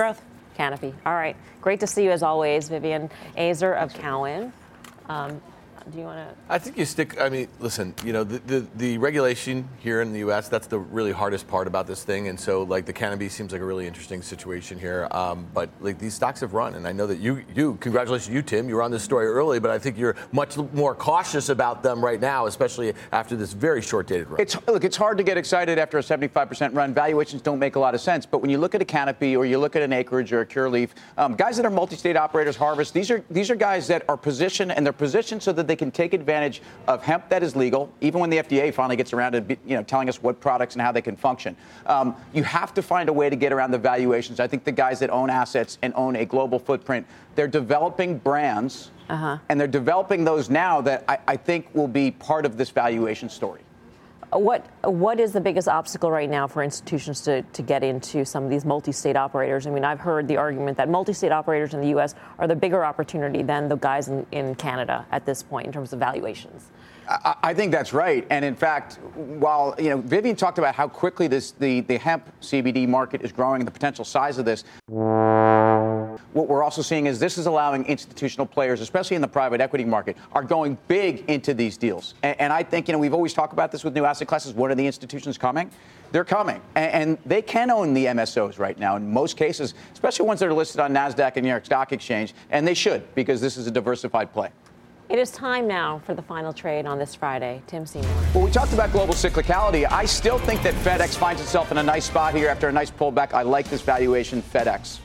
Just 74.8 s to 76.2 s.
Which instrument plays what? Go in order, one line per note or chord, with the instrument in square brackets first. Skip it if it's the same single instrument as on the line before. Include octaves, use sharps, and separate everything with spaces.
[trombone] A2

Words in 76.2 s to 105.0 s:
what we're also seeing is this is allowing institutional players, especially in the private equity market, are going big into these deals. And, and I think you know we've always talked about this with new asset classes. What are the institutions coming? They're coming, and, and they can own the MSOs right now in most cases, especially ones that are listed on Nasdaq and New York Stock Exchange, and they should because this is a diversified play. It is time now for the final trade on this Friday. Tim Seymour. Well, we talked about global cyclicality. I still think that FedEx finds itself in a nice spot here after a nice pullback. I like this valuation, FedEx.